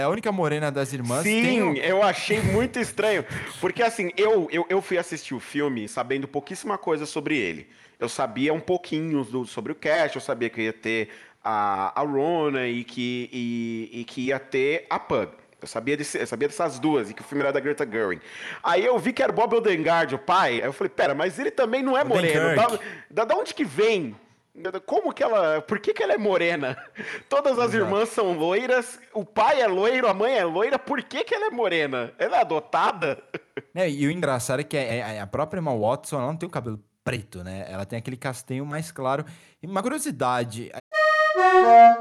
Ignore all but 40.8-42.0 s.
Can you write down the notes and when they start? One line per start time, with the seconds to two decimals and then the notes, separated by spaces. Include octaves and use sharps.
40.93 D#5
41.37 F#4
41.62 A#3